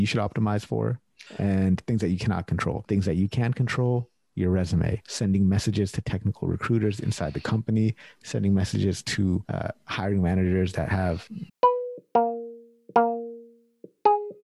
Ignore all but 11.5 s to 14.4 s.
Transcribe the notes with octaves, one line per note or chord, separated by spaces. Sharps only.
B4
A#3
A#3
G#4